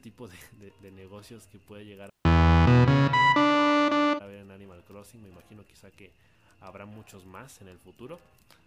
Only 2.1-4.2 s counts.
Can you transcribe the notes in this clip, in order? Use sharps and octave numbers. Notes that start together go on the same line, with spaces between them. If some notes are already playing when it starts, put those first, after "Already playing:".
E2
B2
C#3
B5
D4
D4